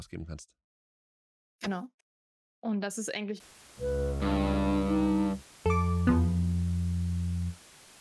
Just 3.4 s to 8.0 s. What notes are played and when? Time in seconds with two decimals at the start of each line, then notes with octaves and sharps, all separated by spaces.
3.81 C#2 B4
4.22 G2 D4
4.88 D#4
5.66 F2 A4 D6
6.07 E2 F3 B3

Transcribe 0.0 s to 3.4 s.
ausgeben kannst? Genau. Und das ist eigentlich